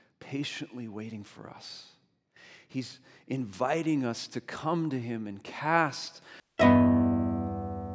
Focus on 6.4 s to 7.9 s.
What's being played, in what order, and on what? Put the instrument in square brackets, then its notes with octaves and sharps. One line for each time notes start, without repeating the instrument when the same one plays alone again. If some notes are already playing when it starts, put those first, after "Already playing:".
[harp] E2 G2 [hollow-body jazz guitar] B3 D#5 E5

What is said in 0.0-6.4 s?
patiently waiting for us. He's inviting us to come to Him and cast